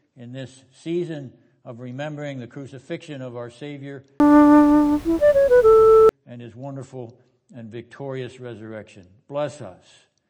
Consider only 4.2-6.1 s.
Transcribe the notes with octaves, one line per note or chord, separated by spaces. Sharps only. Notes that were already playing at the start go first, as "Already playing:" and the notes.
Already playing: D4
E4
D5
C#5
B4
A4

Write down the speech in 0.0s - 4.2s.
in this season of remembering the crucifixion of our Savior